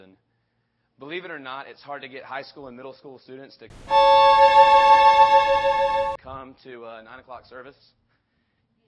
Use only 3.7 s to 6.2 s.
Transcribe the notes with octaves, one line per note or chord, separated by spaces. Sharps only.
C#5 A5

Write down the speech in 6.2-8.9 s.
come to a nine o'clock service.